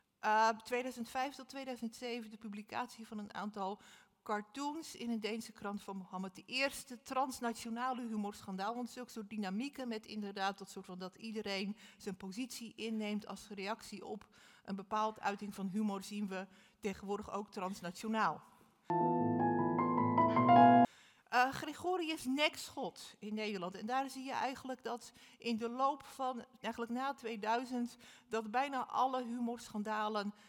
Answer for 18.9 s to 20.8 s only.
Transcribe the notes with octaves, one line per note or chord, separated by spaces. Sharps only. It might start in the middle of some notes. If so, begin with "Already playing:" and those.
Already playing: E3 F4 A5
B3
A2
F4 G#5
E3 B5
B3 C6
A2 B5
E4 B5
B2 C6
F5
B3 G#5